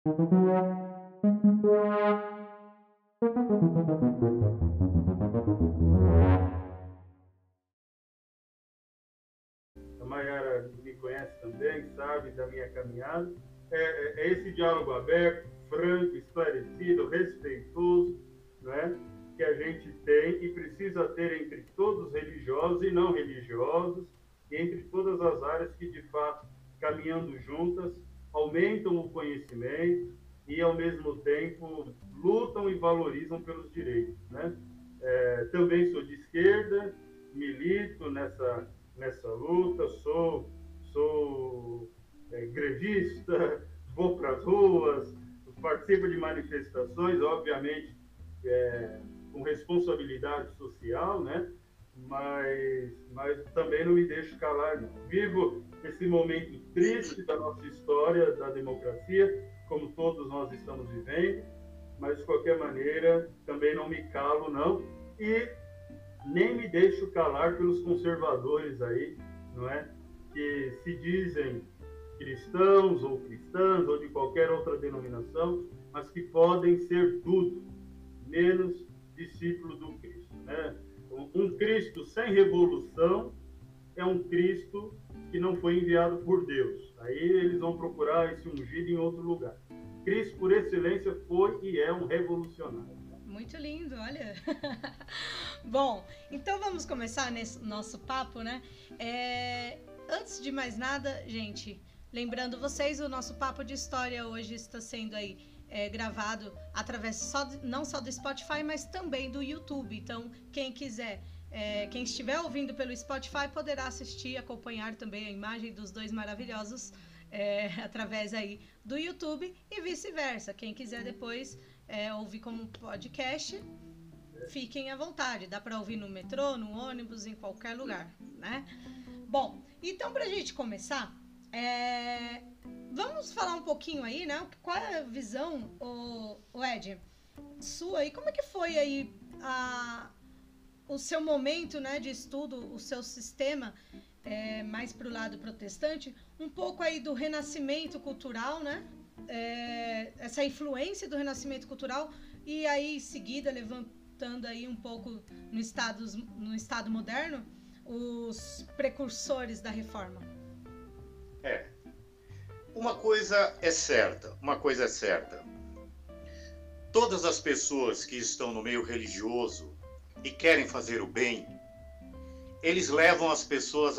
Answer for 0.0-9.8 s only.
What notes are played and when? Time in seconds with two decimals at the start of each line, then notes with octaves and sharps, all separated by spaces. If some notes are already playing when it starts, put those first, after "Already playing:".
0.06 D#3
0.19 E3
0.31 F#3
1.23 G#3
1.44 G#3
1.64 G#3
3.22 A#3
3.36 B3
3.49 G#3
3.62 E3
3.75 E3
3.88 D#3
4.02 B2
4.22 A#2
4.41 G#2
4.61 E2
4.80 F#2
4.95 E2
5.07 F#2
5.20 G#2
5.34 A#2
5.47 G#2
5.60 E2
5.80 E2
5.94 F#2
6.08 E2
6.21 F#2